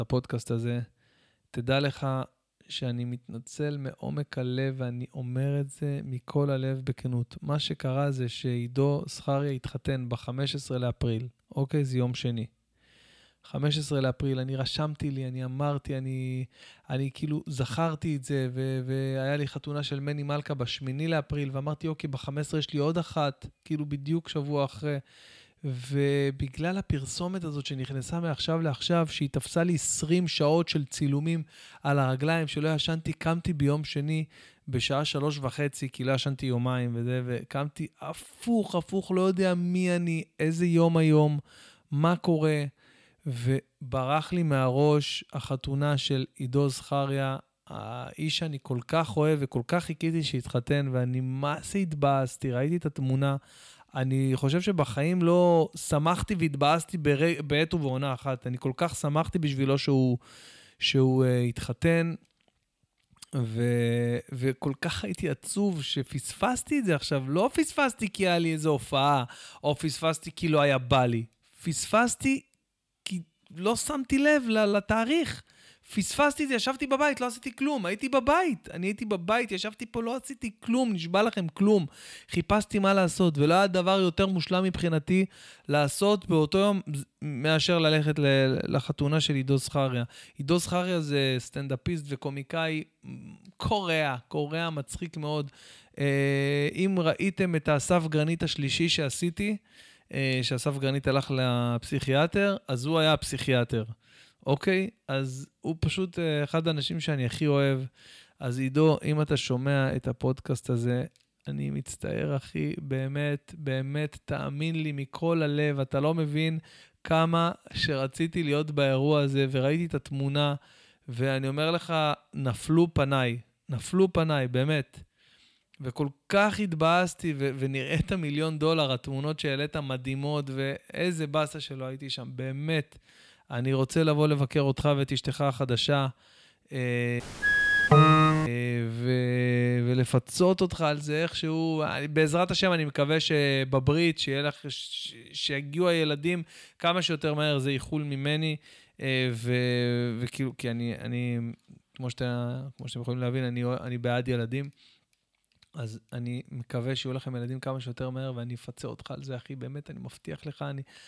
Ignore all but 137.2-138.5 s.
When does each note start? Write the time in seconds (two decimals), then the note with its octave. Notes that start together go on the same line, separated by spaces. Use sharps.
137.43 G#6
137.91 D3 D#3 D#6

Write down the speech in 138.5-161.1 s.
ו- ולפצות אותך על זה איכשהו. בעזרת השם, אני מקווה שבברית, שיהיה לך, ש- שיגיעו הילדים כמה שיותר מהר, זה איחול ממני, אה, ו- וכאילו, כי אני, אני כמו, שאתה, כמו שאתם יכולים להבין, אני, אני בעד ילדים. אז אני מקווה שיהיו לכם ילדים כמה שיותר מהר, ואני אפצה אותך על זה, אחי, באמת, אני מבטיח לך, אני,